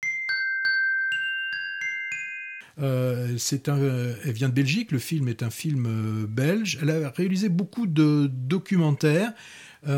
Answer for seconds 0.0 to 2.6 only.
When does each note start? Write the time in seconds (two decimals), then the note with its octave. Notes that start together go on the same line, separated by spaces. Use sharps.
0.03 C7
0.29 G6
0.65 G6
1.12 F7
1.53 G#6
1.81 C7
2.12 D#7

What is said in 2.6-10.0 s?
Euh, c'est un, elle vient de Belgique. Le film est un film belge. Elle a réalisé beaucoup de documentaires.